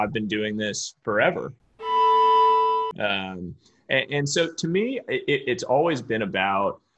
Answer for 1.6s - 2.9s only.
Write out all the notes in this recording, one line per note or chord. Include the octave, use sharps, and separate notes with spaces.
A4 B5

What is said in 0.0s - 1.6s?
I've been doing this forever.